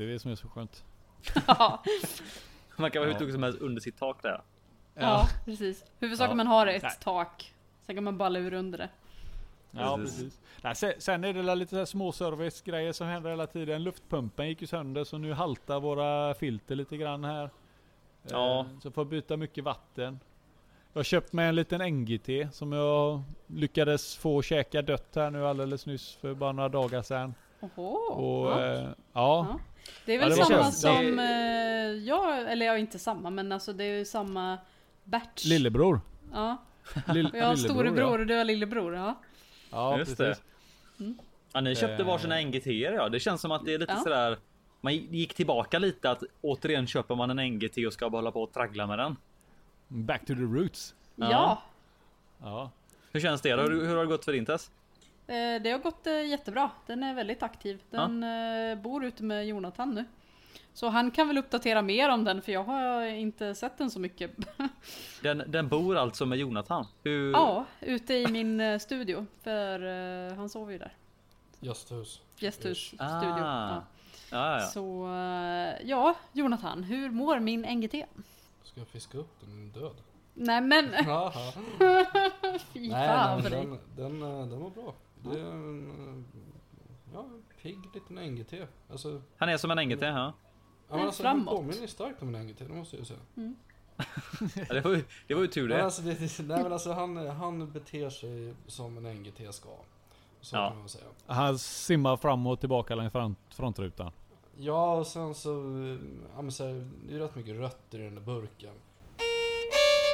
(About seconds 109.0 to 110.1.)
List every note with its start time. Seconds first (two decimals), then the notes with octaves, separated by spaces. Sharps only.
109.19 A#4
109.71 C#5 D5